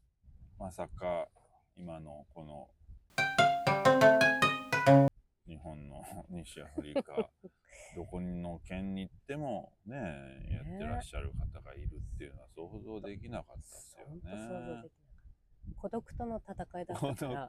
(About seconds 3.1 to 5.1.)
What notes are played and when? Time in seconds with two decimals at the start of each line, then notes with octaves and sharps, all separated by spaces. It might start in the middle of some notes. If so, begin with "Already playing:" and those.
3.18 G5
3.38 F5
3.67 G3
3.85 C4
4.01 A3
4.21 G#5
4.42 D#5
4.72 B4
4.86 C#3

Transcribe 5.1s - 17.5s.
日本の 西アフリカ、どこの県に行ってもね、やってらっしゃる方がいるっていうのは想像できなかったですよ本当想像できなかね。った。孤独との戦いだっ孤たから。